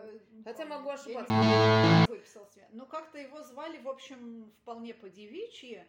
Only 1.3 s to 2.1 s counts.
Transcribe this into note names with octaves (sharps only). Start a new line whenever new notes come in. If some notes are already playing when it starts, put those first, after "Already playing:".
Already playing: A2
A3
E3